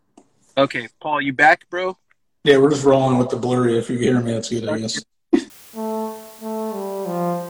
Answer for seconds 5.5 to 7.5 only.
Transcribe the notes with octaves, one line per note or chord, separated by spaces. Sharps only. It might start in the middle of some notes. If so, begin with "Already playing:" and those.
A3
A3
G3
F3